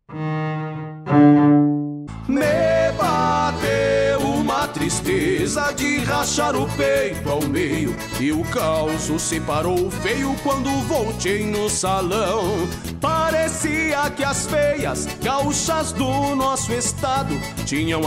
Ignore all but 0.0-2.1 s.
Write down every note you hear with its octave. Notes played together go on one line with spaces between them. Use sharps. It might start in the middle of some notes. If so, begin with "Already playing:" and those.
D#3
D3